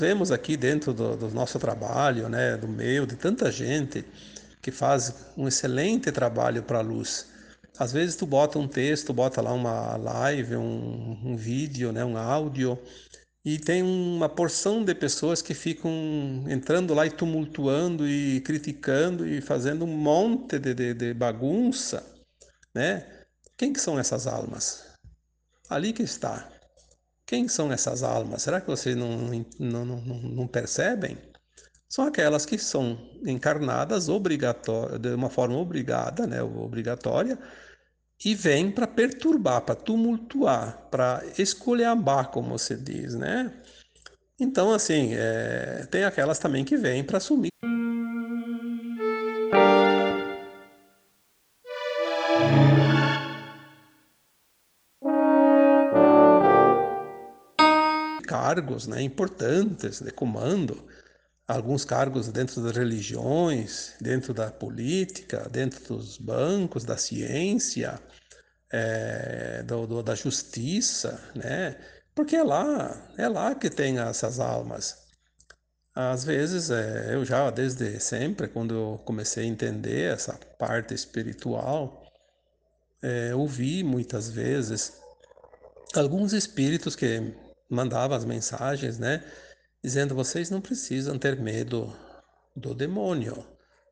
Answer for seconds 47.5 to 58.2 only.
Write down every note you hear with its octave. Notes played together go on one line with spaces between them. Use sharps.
A#3
A4
G3 D4 G4 A#4 F5
B4 D5
E4 D5 G#5
A2 C#3 D#4 A6
A5 C#6 F6 F#6 G#6
C#4 D#4
A2 F#3 D4
D2 A#2 A#3 G4
D#4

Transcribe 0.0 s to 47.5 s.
vemos aqui dentro do, do, nosso trabalho, né, do meu, de tanta gente que faz um excelente trabalho para a luz. Às vezes tu bota um texto, bota lá uma live, um, um vídeo, né, um áudio, e tem uma porção de pessoas que ficam entrando lá e tumultuando e criticando e fazendo um monte de, de, de bagunça, né? Quem que são essas almas? Ali que está. Quem são essas almas? Será que vocês não, não, não, não percebem? São aquelas que são encarnadas de uma forma obrigada, né, obrigatória, e vêm para perturbar, para tumultuar, para escolhambar, como se diz, né? Então, assim, é, tem aquelas também que vêm para assumir